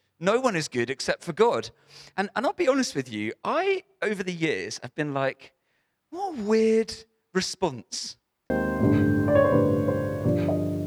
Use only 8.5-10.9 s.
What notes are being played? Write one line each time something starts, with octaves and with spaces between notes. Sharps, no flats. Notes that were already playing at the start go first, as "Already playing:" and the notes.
Already playing: D#2 D#3 G#3 C4 C5
A1 G2 D3
D5
C#5
C5
A1 G2 D3 B4
C5
G2 D3 F3 D5
D#5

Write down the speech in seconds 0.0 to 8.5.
No one is good except for God. And, and I'll be honest with you, I, over the years, have been like, what a weird response.